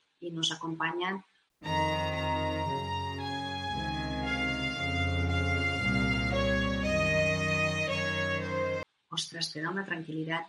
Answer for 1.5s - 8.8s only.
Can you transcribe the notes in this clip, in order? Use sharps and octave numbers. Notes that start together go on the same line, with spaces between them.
F2 D#3 A#5
A#5
F#2 C#3
G#5
C#2 C3 D#3
F5
F2 C#3
F5
C2 A#2
C#5
F#2 D#3 D#5
F#2 D#3 C#5
C5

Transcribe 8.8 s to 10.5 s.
ostras, te da una tranquilidad.